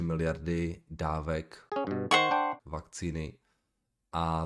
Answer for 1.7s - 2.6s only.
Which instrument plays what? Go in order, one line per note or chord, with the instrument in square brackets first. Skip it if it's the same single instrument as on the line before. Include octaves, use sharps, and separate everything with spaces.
[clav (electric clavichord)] C#4 G#4
G2 B2
[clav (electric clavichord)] D#3 [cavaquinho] C5 F#5 C#6
[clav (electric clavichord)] D4 G5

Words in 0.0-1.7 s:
miliardy dávek